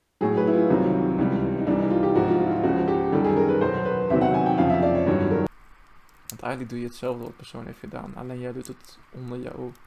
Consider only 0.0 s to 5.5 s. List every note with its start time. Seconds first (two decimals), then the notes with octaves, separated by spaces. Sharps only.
0.21 A2 F#3 G#4
0.37 B4
0.47 E4
0.53 F4
0.70 C2 C3 D#3 F#3
1.18 C#2 C3 E3 G3
1.58 D#4
1.67 C2 C3 E3 G3 D4
1.79 D#4
1.90 F4
2.03 G4
2.15 G#2 F3 F#4
2.28 F4
2.40 F4
2.46 E4
2.51 F4
2.63 C#2 C#3 F3 F#4
2.88 G4
3.12 F#2 D#3 G3 A4
3.24 G#4
3.37 A#4
3.49 B4
3.61 E2 B2 F#3 C5
3.85 B4
4.09 E2 C3 D#3 F#3 E5
4.21 F#5
4.34 G#5
4.46 G5
4.58 F2 C#3 F3 F5
4.70 E5
4.82 D5
4.95 C#5
5.06 G2 D#3 F#3 C#5
5.31 A#4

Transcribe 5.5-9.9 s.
Want eigenlijk doe je hetzelfde wat de persoon heeft gedaan. Alleen jij doet het onder jouw